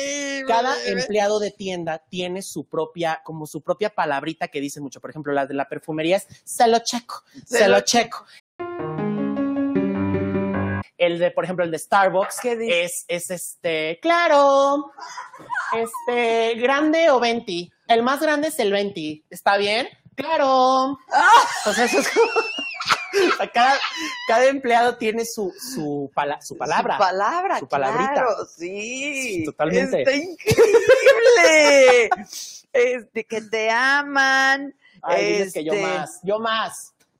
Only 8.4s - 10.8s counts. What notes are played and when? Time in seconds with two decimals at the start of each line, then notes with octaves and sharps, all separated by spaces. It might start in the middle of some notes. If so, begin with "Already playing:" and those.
8.59 F4
8.79 D#3
8.98 G#3
9.18 C#4
9.36 C#4
9.56 C#4
9.75 G3
9.95 G2
10.14 G3
10.34 G3
10.54 G1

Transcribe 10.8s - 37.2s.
El de, por ejemplo, el de Starbucks ¿Qué dice? es, es este, claro, este, grande o 20. El más grande es el 20. ¿Está bien? Claro. O sea, eso es como- o sea, cada, cada empleado tiene su, su, pala- su palabra. Su palabra, Su palabrita. claro, sí. Totalmente. Está increíble. este, que te aman. Ay, dices que yo este, más, yo más.